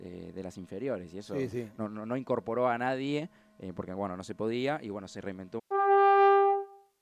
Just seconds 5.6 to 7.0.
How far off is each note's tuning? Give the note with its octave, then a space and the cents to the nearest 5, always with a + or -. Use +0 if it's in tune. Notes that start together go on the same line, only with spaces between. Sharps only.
G4 +20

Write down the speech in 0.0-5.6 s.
eh, de las inferiores y eso No, no, incorporó a nadie porque bueno, no se podía y bueno, se reinventó